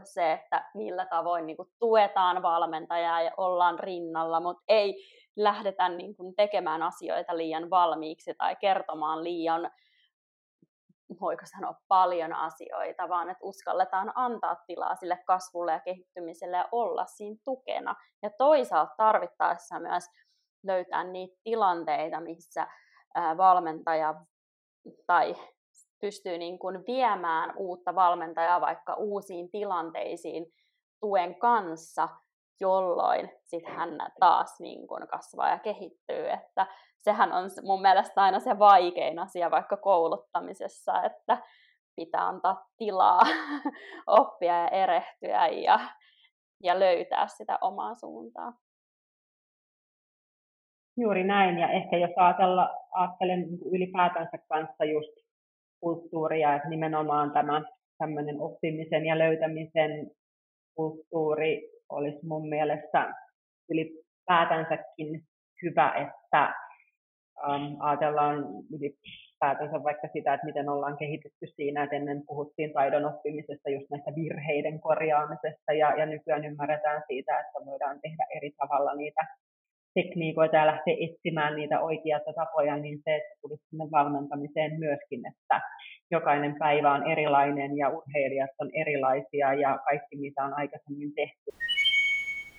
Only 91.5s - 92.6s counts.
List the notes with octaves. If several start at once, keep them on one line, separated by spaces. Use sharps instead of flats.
A#6
F#7
C#7
G7
C#7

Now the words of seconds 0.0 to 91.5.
se, että millä tavoin niinku tuetaan valmentajaa ja ollaan rinnalla, mutta ei lähdetä niinku tekemään asioita liian valmiiksi tai kertomaan liian voiko sanoa paljon asioita, vaan että uskalletaan antaa tilaa sille kasvulle ja kehittymiselle ja olla siinä tukena. Ja toisaalta tarvittaessa myös löytää niitä tilanteita, missä valmentaja tai pystyy niin kuin viemään uutta valmentajaa vaikka uusiin tilanteisiin tuen kanssa, jolloin sitten hän taas niin kuin kasvaa ja kehittyy. Että sehän on mun mielestä aina se vaikein asia vaikka kouluttamisessa, että pitää antaa tilaa oppia ja erehtyä ja, ja löytää sitä omaa suuntaa. Juuri näin, ja ehkä jos ajatella, ajattelen niin ylipäätänsä kanssa just kulttuuria, että nimenomaan tämä tämmöinen oppimisen ja löytämisen kulttuuri olisi mun mielestä ylipäätänsäkin hyvä, että um, ajatellaan ylipäätänsä vaikka sitä, että miten ollaan kehitetty siinä, että ennen puhuttiin taidon oppimisesta just näistä virheiden korjaamisesta ja, ja nykyään ymmärretään siitä, että voidaan tehdä eri tavalla niitä tekniikoita ja lähteä etsimään niitä oikeita tapoja, niin se, että tulisi sinne valmentamiseen myöskin, että jokainen päivä on erilainen ja urheilijat on erilaisia ja kaikki, mitä on aikaisemmin tehty,